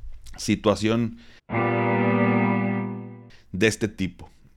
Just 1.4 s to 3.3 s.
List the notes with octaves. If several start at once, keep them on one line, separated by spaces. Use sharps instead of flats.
A#2 G3 B3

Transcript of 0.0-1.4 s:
situación